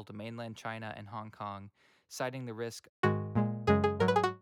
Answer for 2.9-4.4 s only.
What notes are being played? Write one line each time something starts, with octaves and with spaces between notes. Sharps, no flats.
G#2 D#3 G#3 F#4
A#2 G#3
F#2 C#3 G#3 G#4
G#4
G#2 F#3 A#4
B4
G#4
F#4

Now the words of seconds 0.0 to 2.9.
to mainland China and Hong Kong, citing the risk